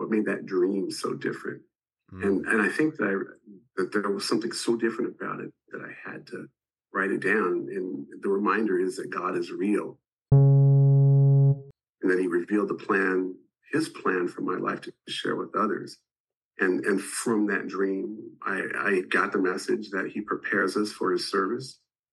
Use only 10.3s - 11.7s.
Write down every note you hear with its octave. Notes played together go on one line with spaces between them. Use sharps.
C#3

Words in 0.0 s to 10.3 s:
What made that dream so different? Mm. And and I think that I, that there was something so different about it that I had to write it down. And the reminder is that God is real,